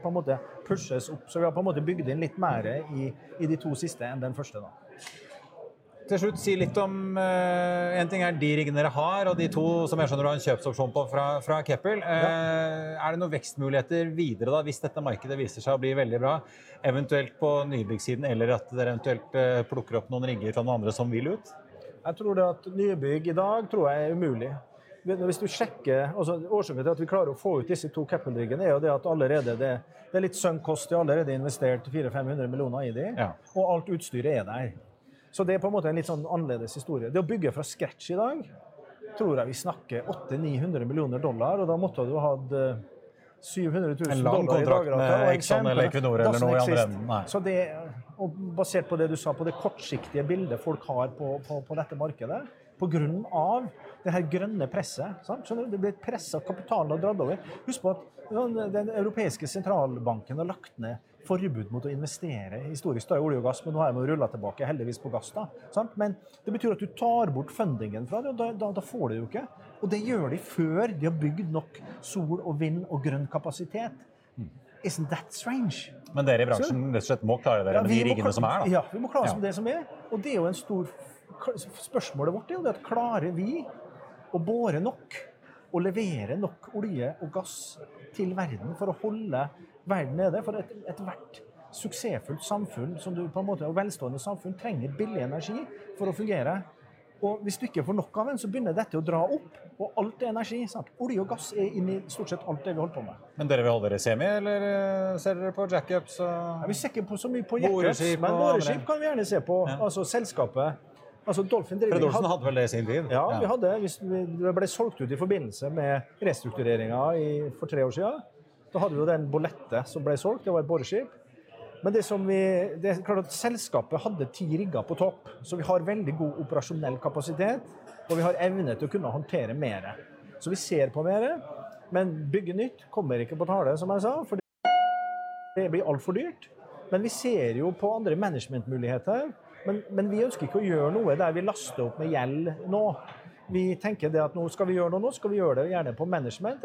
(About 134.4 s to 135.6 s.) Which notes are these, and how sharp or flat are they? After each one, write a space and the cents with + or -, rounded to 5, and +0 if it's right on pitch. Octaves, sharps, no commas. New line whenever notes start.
F#5 -40